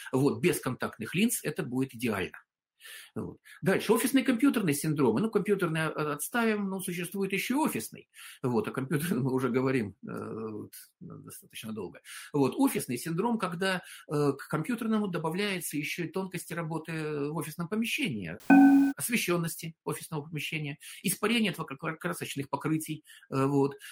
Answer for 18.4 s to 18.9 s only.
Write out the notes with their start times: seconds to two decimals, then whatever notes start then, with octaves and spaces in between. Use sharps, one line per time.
18.50 C#4